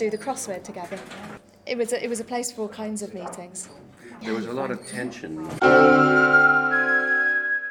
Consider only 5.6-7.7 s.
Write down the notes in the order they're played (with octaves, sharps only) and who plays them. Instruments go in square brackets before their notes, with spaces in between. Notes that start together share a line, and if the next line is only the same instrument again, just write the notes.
[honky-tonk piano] D3 C4 F#4 [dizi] F6
[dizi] G#6